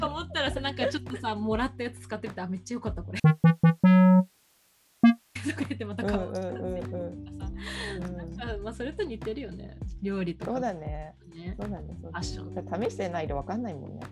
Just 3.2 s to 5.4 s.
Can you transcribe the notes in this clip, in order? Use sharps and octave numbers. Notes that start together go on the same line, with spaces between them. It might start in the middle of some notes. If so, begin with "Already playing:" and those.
D#3
E3
E3
F#3
A#3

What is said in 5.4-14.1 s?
とか言ってまた買う。とかさうんうんうんうんまあそれと似てるよね。料理とか。そうだね。ね。そうだねそうだファッション。ね試してないと分かんないもんね。